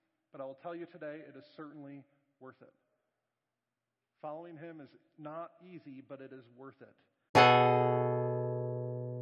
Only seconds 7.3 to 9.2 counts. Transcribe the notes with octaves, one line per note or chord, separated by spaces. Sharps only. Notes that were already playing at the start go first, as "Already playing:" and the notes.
B2 G#4 A4 F#5 G#5